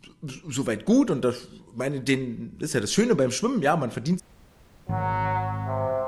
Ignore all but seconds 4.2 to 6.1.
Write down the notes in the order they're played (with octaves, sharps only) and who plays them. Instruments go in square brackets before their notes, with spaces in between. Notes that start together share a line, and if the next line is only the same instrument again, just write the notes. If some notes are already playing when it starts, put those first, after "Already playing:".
[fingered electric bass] G#1 [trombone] F#3
[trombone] C3